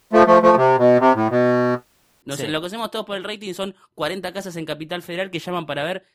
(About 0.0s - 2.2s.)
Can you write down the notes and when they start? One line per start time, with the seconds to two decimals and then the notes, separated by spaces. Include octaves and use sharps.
0.13 F3 A3
0.27 F3 A3
0.42 F3 A3
0.57 C3
0.78 B2
1.00 C3
1.15 A2
1.30 B2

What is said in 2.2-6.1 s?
Nos Sí. enloquecemos todos por el rating, son 40 casas en Capital Federal que llaman para ver